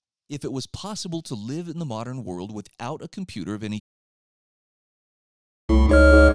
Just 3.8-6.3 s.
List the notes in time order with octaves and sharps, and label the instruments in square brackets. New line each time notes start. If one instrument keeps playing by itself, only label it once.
[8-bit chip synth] C2 [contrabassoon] A2
[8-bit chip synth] C#2 C#5 F6 [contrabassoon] G#2
[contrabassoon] G#2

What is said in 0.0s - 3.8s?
if it was possible to live in the modern world without a computer of any